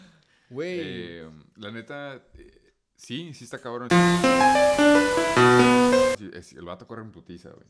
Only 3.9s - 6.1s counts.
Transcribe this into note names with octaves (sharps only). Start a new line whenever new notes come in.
F3
C4
G#5
D5
D4
B4
E4
B2
B3
C5